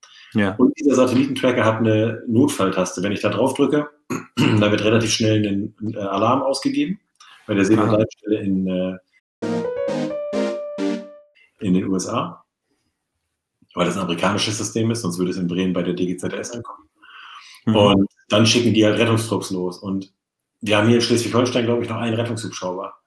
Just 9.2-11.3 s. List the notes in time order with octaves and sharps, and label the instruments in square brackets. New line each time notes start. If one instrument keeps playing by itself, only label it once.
[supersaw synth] A2 F3 A#3 D#4 [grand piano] A#4
[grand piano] B4
C#5
[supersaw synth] D#3 G#3 B3 D#4 [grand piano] C5
[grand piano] D5
[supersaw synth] G#3 C4 F4 A#4 [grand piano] D5
[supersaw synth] G3 A#3 D4